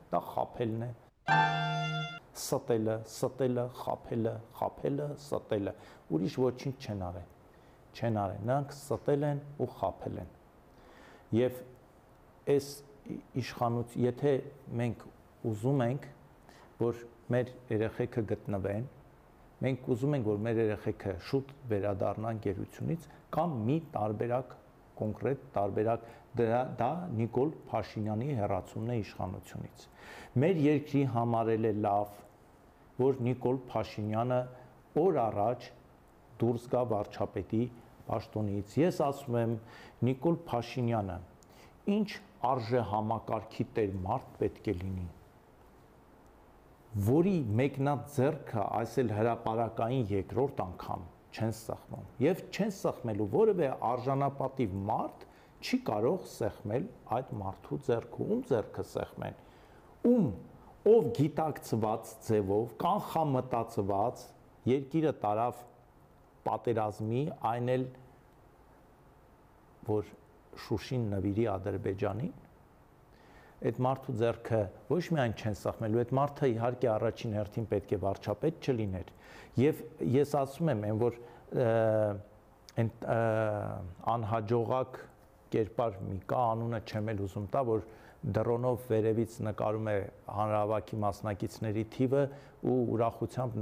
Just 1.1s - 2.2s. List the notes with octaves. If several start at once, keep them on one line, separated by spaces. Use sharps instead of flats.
D#3 F5 G5 A5